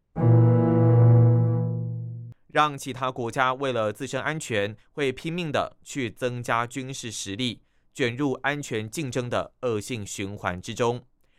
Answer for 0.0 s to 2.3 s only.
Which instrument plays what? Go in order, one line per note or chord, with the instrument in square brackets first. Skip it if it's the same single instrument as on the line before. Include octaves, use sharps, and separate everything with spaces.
[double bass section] A#2 E3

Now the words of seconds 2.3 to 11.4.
让其他国家为了自身安全，会拼命的去增加军事实力，卷入安全竞争的恶性循环之中。